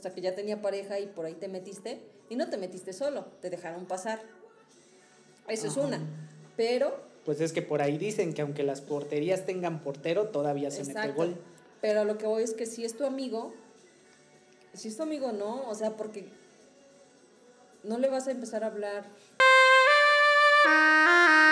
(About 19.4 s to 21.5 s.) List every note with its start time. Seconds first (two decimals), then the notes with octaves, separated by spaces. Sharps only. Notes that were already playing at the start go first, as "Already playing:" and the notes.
Already playing: C5
19.87 D5
20.66 D#4
21.06 F4
21.27 D#4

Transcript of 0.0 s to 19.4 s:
sea, que ya tenía pareja y por ahí te metiste, y no te metiste solo, te dejaron pasar. Eso es una. Pero Pues es que por ahí dicen que aunque las porterías tengan portero, todavía se mete Exacto. gol. Pero lo que voy es que si es tu amigo, si es tu amigo, no, o sea, porque no le vas a empezar a hablar